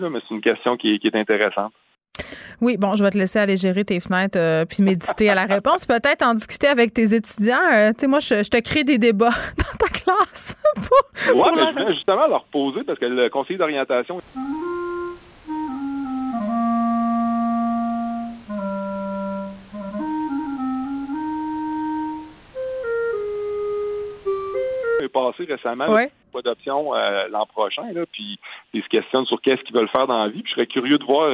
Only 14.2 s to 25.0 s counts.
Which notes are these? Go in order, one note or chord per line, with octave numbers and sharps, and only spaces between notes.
C4
C#4
D#4
F4
D#4
C4
C#4
C4
A#3
G#3
A#3
G#3
G3
G#3
G3
G#3
D#4
C#4
D#4
C#4
C4
C#4
C#4
D#4
C5
A#4
G#4
G4
C5
A#4